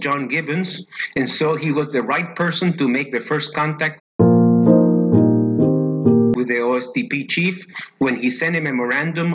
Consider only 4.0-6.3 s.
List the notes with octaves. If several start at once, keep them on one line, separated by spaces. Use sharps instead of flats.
A#2 F3 A#3 F4
F3 A#3 D#4 C5
A#2 G3 D#4
D#3 C4 G4
A#2 A#3 G4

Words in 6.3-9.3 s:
with the OSTP chief when he sent a memorandum